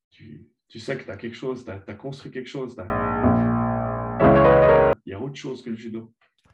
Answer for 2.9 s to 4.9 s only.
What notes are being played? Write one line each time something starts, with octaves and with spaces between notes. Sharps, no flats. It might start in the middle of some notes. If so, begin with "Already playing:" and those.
Already playing: A#1 G#2
A#1 A#2
C#2 C#3 E3 C#5 E5
C#5
B4 D#5
D#5
A#4 C#5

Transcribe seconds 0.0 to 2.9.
Tu, tu sais que tu as quelque chose, tu as, construit quelque chose.